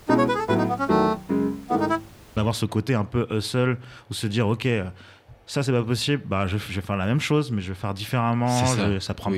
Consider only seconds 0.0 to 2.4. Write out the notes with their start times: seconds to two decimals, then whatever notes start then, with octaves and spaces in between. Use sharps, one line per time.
0.08 C#2 B2 G#3 B3 D#4 E4
0.18 C#5
0.29 B4
0.35 G#4
0.39 A4
0.48 A2 F#3 B3 B4
0.58 D#4
0.69 B3
0.79 C#4
0.88 E2 D#3 F#3 A3
1.29 F#2 C#3 G#3
1.70 G#2 D#3 A3 B3 E4
1.80 D#4
1.90 E4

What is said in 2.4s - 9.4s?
d'avoir ce côté un peu hustle ou se dire ok ça c'est pas possible bah je, je vais faire la même chose mais je vais faire différemment ça. je- ça prend Oui.